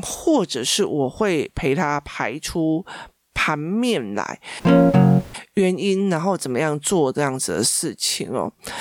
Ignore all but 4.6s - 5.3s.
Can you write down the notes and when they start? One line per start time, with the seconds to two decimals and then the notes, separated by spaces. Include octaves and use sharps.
4.65 F3 A#3 C#4
4.94 C#3 F#3 A#3